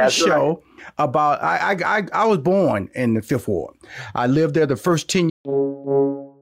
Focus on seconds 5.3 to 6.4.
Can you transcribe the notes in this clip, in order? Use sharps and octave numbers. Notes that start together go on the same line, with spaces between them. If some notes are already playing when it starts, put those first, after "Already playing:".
C#3
C#3